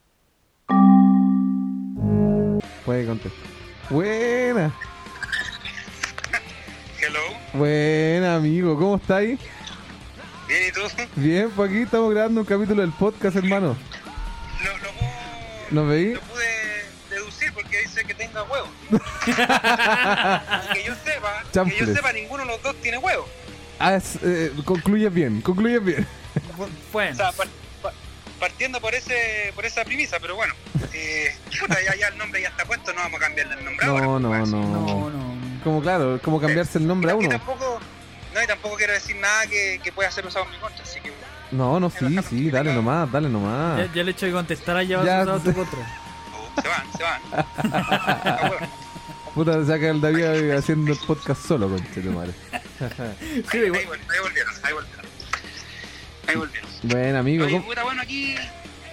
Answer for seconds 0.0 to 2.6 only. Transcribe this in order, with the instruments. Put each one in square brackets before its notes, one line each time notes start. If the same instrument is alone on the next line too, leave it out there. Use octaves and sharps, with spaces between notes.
[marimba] G3 C4 D6
[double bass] G#1 G#3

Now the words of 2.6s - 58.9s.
puede contestar. Buena, Hello, buena amigo, ¿cómo estáis? bien y tú. Bien, pues aquí estamos grabando un capítulo del podcast, hermano. Lo, lo, puedo- ¿Nos lo pude deducir porque dice que tenga huevos. que yo sepa, que yo sepa, ninguno de los dos tiene huevos. Ah, es, eh, concluyes bien, concluyes bien. O Bueno, sea, par- pa- partiendo por ese por esa premisa, pero bueno, eh, puta, ya, ya el nombre ya está puesto, no vamos a cambiarle el nombre ahora. No, no, pues. no. no, no. Como claro, como cambiarse el nombre a Y uno. tampoco, no, y tampoco quiero decir nada que, que pueda ser usado en mi contra, así que No, no, sí, sí, dale nomás, dale nomás. Ya, ya el hecho de contestar ha llevado sé. tu contra. oh, se van, se van. Ah, bueno. Puta, saca el David haciendo el podcast solo, tu madre. Ahí, ahí vol- ahí volvieron, ahí volvieron. Ahí volvieron. Buen amigo, Oye, puta, bueno, aquí